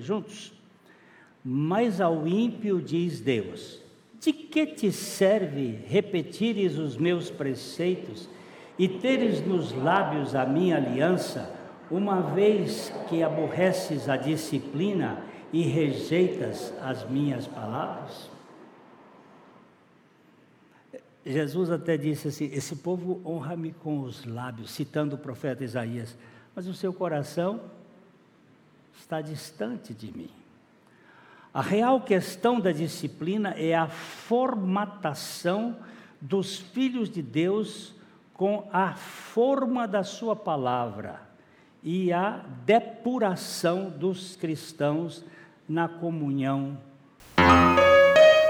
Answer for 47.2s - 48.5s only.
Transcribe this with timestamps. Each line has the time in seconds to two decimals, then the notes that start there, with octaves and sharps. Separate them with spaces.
47.38 F2
47.49 D#6
47.77 C#5
48.16 D#5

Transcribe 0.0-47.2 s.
juntos. Mas ao ímpio diz Deus: De que te serve repetires os meus preceitos e teres nos lábios a minha aliança, uma vez que aborreces a disciplina e rejeitas as minhas palavras? Jesus até disse assim: Esse povo honra-me com os lábios, citando o profeta Isaías, mas o seu coração está distante de mim. A real questão da disciplina é a formatação dos filhos de Deus com a forma da sua palavra e a depuração dos cristãos na comunhão